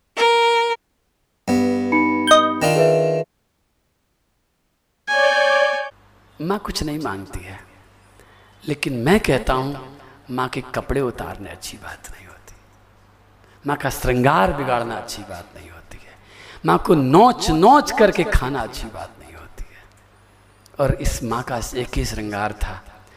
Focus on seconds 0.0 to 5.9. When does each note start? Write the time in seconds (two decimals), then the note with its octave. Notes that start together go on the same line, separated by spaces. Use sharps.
0.16 A#4
1.48 G2 B3
1.92 D#4 B5 C#7
2.27 D#5 G6
2.62 D#3 D4 F4
2.75 G#4 B4 E5
5.08 C#5 D5 G#5 G6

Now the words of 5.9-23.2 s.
माँ कुछ नहीं मांगती है। लेकिन मैं कहता हूँ, माँ के कपड़े उतारने अच्छी बात नहीं होती। माँ का श्रृंगार बिगाड़ना अच्छी बात नहीं होती है। माँ को नोच नोच करके खाना अच्छी बात नहीं होती है। और इस माँ का एक ही श्रृंगार था।